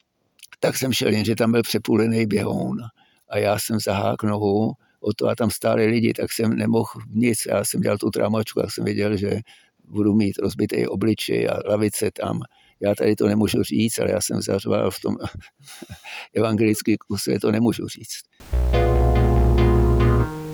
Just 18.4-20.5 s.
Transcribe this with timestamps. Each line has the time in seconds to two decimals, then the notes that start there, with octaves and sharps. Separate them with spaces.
18.52 B1
18.73 A#2 G#3 B3 F4
18.95 B1
19.15 A#2 G#3 B3 F4
19.36 B1
19.58 A#2 G#3 B3 F4
19.78 B1
20.00 A#2 G#3 B3 F4
20.20 D#3